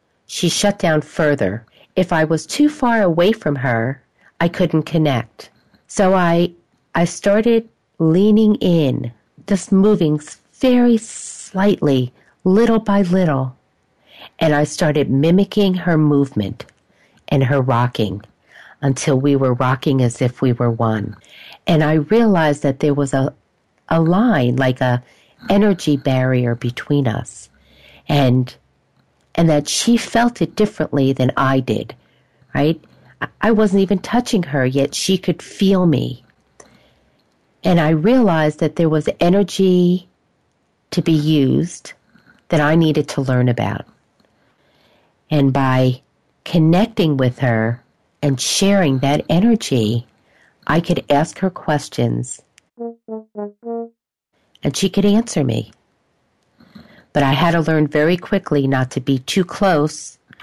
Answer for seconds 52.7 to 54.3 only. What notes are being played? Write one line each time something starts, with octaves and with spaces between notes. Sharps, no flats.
A#3
A3
G#3
A#3